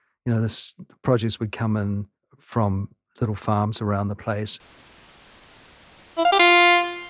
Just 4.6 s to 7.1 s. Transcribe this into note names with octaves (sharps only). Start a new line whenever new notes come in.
E4
F5
G4
F4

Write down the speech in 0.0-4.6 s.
you know, this produce would come in from little farms around the place.